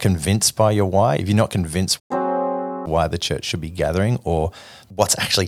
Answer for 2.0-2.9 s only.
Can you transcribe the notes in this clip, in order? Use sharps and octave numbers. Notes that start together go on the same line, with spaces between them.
F#3 C4 G#4